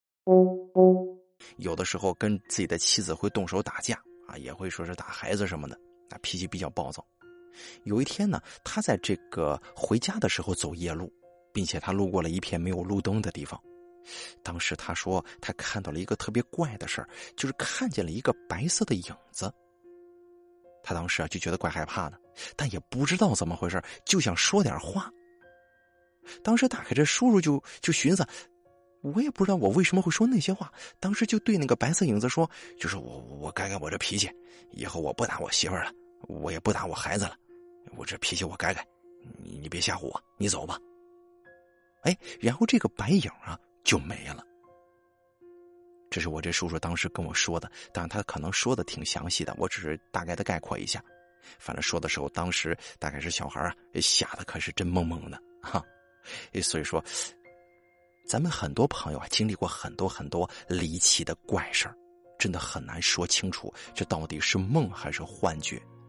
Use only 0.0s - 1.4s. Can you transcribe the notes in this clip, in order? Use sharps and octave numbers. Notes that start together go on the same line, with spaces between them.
F#3
F#3